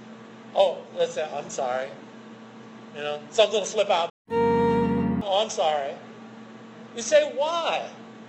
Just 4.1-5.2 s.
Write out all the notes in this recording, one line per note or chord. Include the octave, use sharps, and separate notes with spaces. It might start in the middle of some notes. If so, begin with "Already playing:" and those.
F2 C#3 G3 A#3 A#4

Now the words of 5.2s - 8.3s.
Oh, I'm sorry. You say, why?